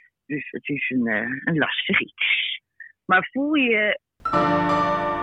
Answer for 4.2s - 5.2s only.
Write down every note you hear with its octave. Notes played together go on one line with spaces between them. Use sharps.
E6
G2 D3 F3 D5 D6
D5 D6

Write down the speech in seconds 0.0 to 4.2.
Dus het is een, eh, een lastig iets. Maar voel je